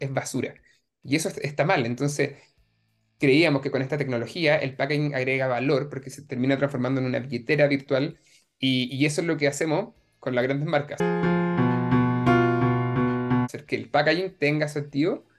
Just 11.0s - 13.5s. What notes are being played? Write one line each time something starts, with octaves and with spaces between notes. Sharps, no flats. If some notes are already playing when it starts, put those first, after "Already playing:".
Already playing: F3 G#4
F3
B2
B2
B2 F4
B2
B2
B2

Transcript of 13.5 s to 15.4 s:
hacer que el packaging tenga sentido